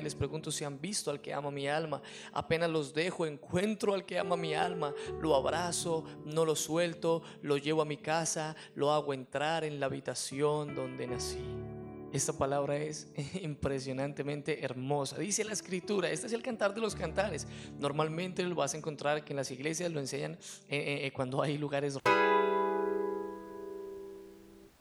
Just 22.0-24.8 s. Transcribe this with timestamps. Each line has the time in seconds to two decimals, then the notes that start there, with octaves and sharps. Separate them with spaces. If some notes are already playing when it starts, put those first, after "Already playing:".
22.06 G3 E4 G#4 B4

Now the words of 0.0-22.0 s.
les pregunto si han visto al que ama mi alma. Apenas los dejo, encuentro al que ama mi alma, lo abrazo, no lo suelto, lo llevo a mi casa, lo hago entrar en la habitación donde nací. Esta palabra es impresionantemente hermosa. Dice la escritura, este es el cantar de los cantares. Normalmente lo vas a encontrar que en las iglesias lo enseñan eh, eh, eh, cuando hay lugares